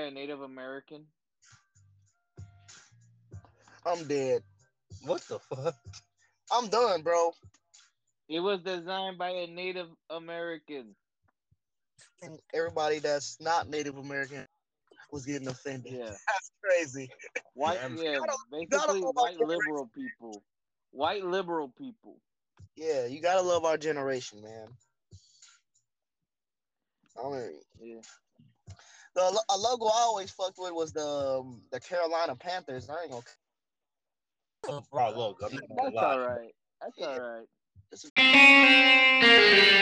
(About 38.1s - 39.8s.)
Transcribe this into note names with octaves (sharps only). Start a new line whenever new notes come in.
C4
C#4
C4
A#3
G#3
G3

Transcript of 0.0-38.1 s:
a Native American. I'm dead. What the fuck? I'm done, bro. It was designed by a Native American. And everybody that's not Native American was getting offended. Yeah, That's crazy. white. Yeah, Yeah, basically gotta know about white your liberal people. white liberal people. Yeah, you gotta love our generation, man. I mean, Yeah. The a logo I always fucked with was the um, the Carolina Panthers. I ain't gonna. Raw logo. I'm not gonna That's all right. That's all right. It's a